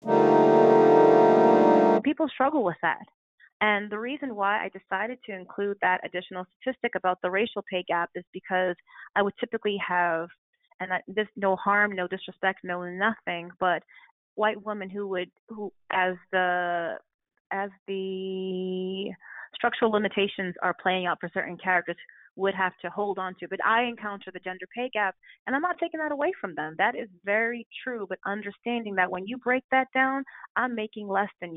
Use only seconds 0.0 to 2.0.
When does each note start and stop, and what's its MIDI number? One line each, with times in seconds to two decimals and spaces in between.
0.04 1.97 50
0.04 1.97 53
0.04 1.97 55
0.04 1.97 57
0.04 1.97 58
0.04 1.97 63